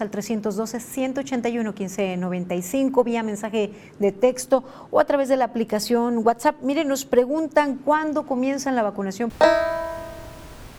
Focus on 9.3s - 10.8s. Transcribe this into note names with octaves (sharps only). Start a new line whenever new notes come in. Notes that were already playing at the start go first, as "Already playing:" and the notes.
D#4 E4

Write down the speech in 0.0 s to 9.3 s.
al 312-181-1595 vía mensaje de texto o a través de la aplicación WhatsApp. Miren, nos preguntan cuándo comienza la vacunación